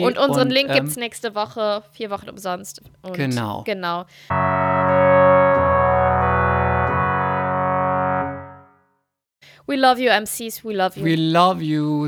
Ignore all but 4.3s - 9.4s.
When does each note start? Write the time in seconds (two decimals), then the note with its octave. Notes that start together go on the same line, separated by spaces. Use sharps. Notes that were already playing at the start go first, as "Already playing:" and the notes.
Already playing: F#2 C#3 F#3 E5
4.88 C#5
5.55 E2 B2 F#3
6.21 B4
6.88 F#2 C#3 F#3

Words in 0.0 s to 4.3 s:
Und unseren Link ähm, gibt's nächste Woche, vier Wochen umsonst. Und Genau. Genau.